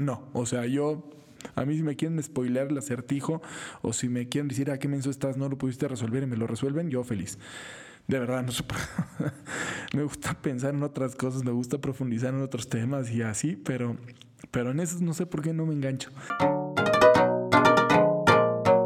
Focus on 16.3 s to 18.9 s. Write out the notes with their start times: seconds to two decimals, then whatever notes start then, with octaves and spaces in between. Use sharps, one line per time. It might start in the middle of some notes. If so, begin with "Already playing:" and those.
Already playing: D5 F5
16.40 D3 F#3
16.77 A#2 G#3 F5
16.86 D#5
16.93 D5
17.01 B4 D#5
17.14 B2 F#3 D#4 F#4
17.52 B2 G#3 D4 F4
17.65 A#4 D5
17.77 A#4 D5
17.90 D3 F3 G#3 B4 D#5
18.27 A#2 F3 G#3 A#4 D5
18.65 A#2 F#3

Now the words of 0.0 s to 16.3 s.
No, o sea, yo a mí si me quieren spoilear el acertijo o si me quieren decir ah, qué menso estás, no lo pudiste resolver y me lo resuelven, yo feliz de verdad no me gusta pensar en otras cosas, me gusta profundizar en otros temas y así, pero, pero en eso no sé por qué no me engancho.